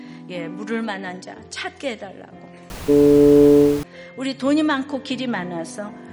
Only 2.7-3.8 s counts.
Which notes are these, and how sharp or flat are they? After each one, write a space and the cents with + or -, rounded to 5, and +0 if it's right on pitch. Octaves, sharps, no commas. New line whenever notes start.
D3 -25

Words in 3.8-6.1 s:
우리 돈이 많고 길이 많아서